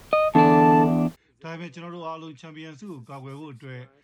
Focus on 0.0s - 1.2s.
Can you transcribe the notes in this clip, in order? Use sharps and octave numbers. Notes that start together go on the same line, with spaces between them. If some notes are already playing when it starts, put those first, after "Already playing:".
D#5
E2 D3 D4 A5